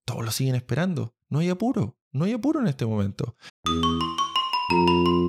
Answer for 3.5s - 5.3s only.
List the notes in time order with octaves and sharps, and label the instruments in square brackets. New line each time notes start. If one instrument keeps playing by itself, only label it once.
[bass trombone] E2 [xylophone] D#6
[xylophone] C#6
C6
C#6
C6
B5
[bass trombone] F2 [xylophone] A#5
[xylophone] B5
C6